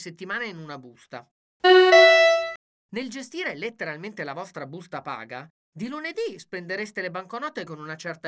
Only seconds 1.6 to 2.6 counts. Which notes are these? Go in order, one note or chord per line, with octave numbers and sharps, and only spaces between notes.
F#4
E5